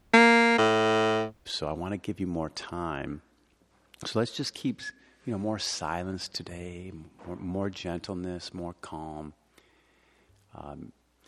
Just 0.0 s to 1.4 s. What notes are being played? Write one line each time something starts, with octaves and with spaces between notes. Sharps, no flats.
A#3
A2